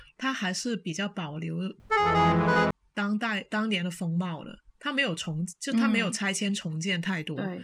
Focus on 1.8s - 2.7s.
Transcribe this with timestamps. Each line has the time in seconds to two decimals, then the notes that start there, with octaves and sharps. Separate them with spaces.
1.91 A4
1.96 F2 E3 G#3 G#4
2.05 A4
2.14 G#4
2.47 B4
2.55 G#4